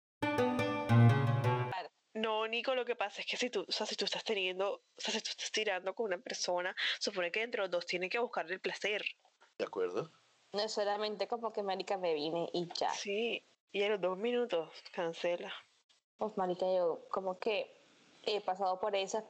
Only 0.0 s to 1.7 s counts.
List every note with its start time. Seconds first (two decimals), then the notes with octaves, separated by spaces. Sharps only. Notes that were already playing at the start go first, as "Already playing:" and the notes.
0.23 D4
0.38 B3
0.59 D4
0.89 A#2
1.09 C#3
1.27 C#3
1.44 B2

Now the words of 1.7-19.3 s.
cabezar. No, Nico, lo que pasa es que si tú, o sea, si tú estás teniendo, o sea, si tú estás tirando con una persona, supone que entre los dos tienen que buscar el placer. ¿De acuerdo? No es solamente como que marica me vine y ya. Sí, y a los dos minutos cancela. Pues marica, yo como que he pasado por esas,